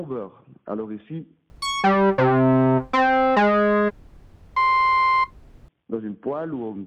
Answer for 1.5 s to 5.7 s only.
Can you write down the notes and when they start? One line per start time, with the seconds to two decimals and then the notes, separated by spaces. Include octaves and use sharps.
1.62 C#6
1.84 G3
2.18 C3
2.93 C4
3.36 G#3
4.56 C6